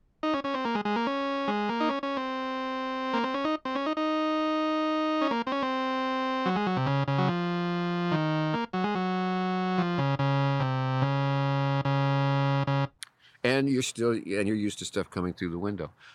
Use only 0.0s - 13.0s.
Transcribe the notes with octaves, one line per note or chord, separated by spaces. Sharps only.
D#4
C#4
C#4
C4
A#3
G#3
G#3
A#3
C#4
G#3
A#3
D#4
C#4
C#4
C4
A#3
C4
C#4
D#4
C4
C#4
D#4
D#4
C#4
A#3
C4
C#4
C4
F#3
G#3
F#3
C3
C#3
C#3
F#3
F3
D#3
A#3
F#3
G#3
F#3
F3
C#3
C#3
C3
C#3
C#3
C#3